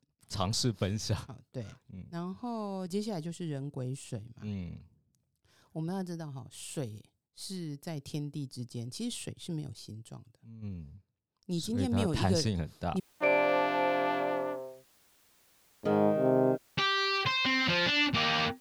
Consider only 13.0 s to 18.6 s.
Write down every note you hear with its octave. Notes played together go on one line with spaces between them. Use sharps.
C3 F3 D4 D5 D7
G#2 D#3 G#3
C3
G4
C5
C4
F3
D4
A#3 G4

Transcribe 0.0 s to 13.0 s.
尝试分享。好，对。嗯然后接下来就是人鬼水嘛，嗯我们要知道哈，水是在天地之间，其实水是没有形状的。嗯，你今天没有一个，性很大你。